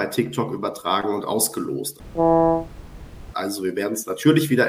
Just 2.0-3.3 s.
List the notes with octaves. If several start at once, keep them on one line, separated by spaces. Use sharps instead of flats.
E3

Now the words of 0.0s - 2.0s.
bei TikTok übertragen und ausgelost.